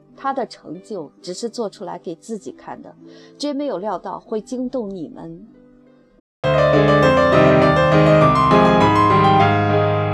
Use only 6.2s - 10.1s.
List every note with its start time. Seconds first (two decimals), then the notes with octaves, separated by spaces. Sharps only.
6.44 D2 C5
6.54 D#5
6.58 D5
6.73 D3 G#3 D5
6.88 D5
7.03 F2 C5
7.17 D5
7.32 C3 D#3 G3 D#5
7.47 D#5
7.62 D#2 D5
7.76 C5
7.91 D#3 G#3 D#5
8.06 D#5
8.21 C2 D6
8.35 C6
8.51 C3 F3 G#3 G#5
8.65 G#5
8.80 G#2 B5
8.95 C6
9.10 D#3 G3 C6
9.24 G5
9.40 G#2 F5
9.69 D#3 G#3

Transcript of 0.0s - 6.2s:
他的成就只是做出来给自己看的，绝没有料到会惊动你们。